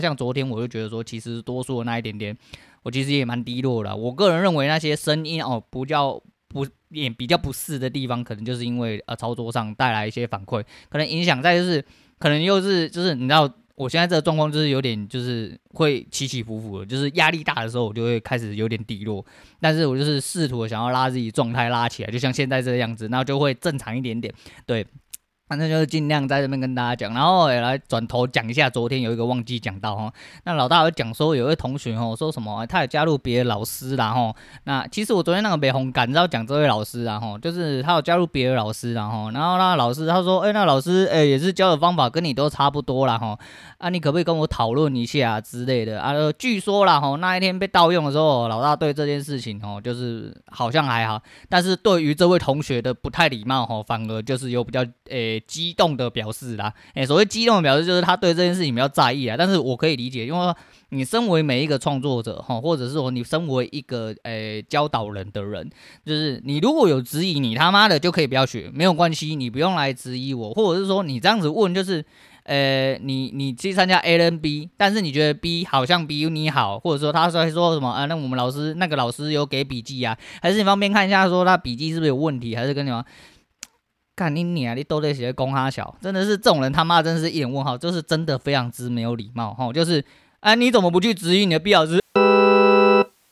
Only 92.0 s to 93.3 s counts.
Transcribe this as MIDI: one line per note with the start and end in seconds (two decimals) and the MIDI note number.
92.16 93.02 56
92.16 93.02 67
92.16 93.02 71
92.16 93.02 88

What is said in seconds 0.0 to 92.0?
像昨天我就觉得说，其实多数的那一点点，我其实也蛮低落的。我个人认为那些声音哦，不叫不也比较不适的地方，可能就是因为呃操作上带来一些反馈，可能影响在就是可能又是就是你知道。我现在这个状况就是有点，就是会起起伏伏的，就是压力大的时候，我就会开始有点低落。但是我就是试图想要拉自己状态拉起来，就像现在这个样子，那就会正常一点点，对。反正就是尽量在这边跟大家讲，然后也来转头讲一下，昨天有一个忘记讲到哈，那老大有讲说有一位同学哦说什么，他也加入别的老师然后，那其实我昨天那个美红感，知道讲这位老师然后，就是他有加入别的老师然后，然后那老师他说，哎，那老师哎也是教的方法跟你都差不多啦哈，啊你可不可以跟我讨论一下之类的？啊？据说啦哈，那一天被盗用的时候，老大对这件事情哦就是好像还好，但是对于这位同学的不太礼貌哈，反而就是有比较诶。激动的表示啦。诶，所谓激动的表示就是他对这件事情比较在意啊。但是我可以理解，因为你身为每一个创作者哈，或者是说你身为一个诶教导人的人，就是你如果有质疑，你他妈的就可以不要学，没有关系，你不用来质疑我，或者是说你这样子问就是。呃，你你去参加 A 跟 B，但是你觉得 B 好像比你好，或者说他说说什么啊？那我们老师那个老师有给笔记啊？还是你方便看一下说他笔记是不是有问题？还是跟你说，干你你啊，你都得写公哈小，真的是这种人他妈真是一脸问号，就是真的非常之没有礼貌哈，就是。啊，你怎么不去质疑你的毕老师？